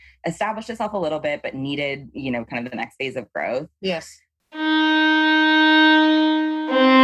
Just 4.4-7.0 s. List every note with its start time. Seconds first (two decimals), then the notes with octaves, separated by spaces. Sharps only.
4.56 D#4
6.69 C4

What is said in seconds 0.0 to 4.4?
established itself a little bit but needed you know kind of the next phase of growth yes